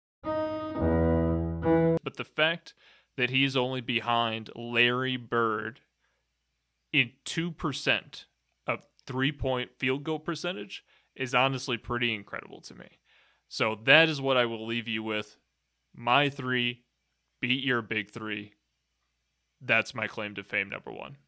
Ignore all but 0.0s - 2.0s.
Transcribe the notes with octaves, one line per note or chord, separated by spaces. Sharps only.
D#4
E2
E3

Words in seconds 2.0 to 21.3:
But the fact that he's only behind Larry Bird in 2% of three point field goal percentage is honestly pretty incredible to me. So that is what I will leave you with. My three, beat your big three. That's my claim to fame number one.